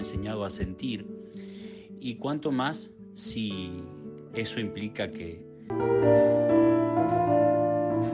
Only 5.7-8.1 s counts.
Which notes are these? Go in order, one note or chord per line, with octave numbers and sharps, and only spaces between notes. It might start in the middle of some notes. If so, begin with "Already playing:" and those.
Already playing: A#2 E4 G4
A#4
A#2 D4
E4
A2 E3 F4
F4
D4
A#2 E4